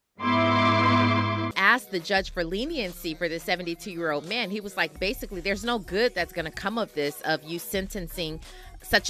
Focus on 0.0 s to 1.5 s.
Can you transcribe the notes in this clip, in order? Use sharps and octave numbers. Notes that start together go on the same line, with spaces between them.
G#2 B3 E4 C6 D6